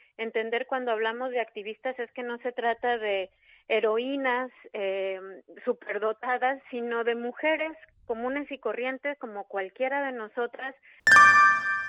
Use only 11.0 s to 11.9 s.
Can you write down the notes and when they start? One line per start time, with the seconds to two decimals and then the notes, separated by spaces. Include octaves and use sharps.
11.07 A6
11.12 G6
11.16 D6